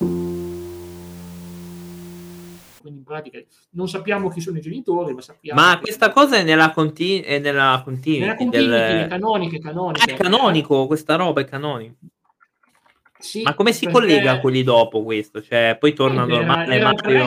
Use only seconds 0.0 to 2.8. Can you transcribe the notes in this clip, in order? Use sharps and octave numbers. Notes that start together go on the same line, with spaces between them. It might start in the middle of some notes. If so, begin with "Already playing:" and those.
F2 F3